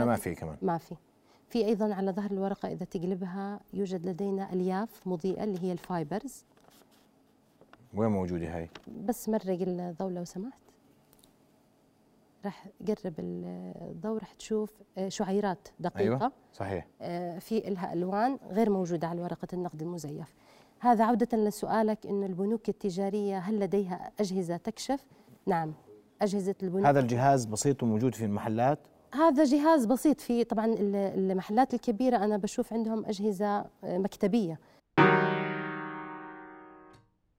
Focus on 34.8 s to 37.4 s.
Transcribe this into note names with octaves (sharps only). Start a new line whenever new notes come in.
D#3 F#3 G3 D#4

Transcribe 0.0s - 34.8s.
هون ما في كمان. ما في. في أيضا على ظهر الورقة إذا تقلبها يوجد لدينا ألياف مضيئة اللي هي ال fibers. وين موجودة هاي؟ بس مرق الضوء لو سمحت. راح قرب الضوء راح تشوف آه، شعيرات دقيقة. أيوه صحيح. آه، في إلها ألوان غير موجودة على ورقة النقد المزيف. هذا عودة لسؤالك أن البنوك التجارية هل لديها أجهزة تكشف؟ نعم أجهزة البنوك هذا الجهاز بسيط وموجود في المحلات هذا جهاز بسيط في طبعا ال- المحلات الكبيرة أنا بشوف عندهم أجهزة مكتبية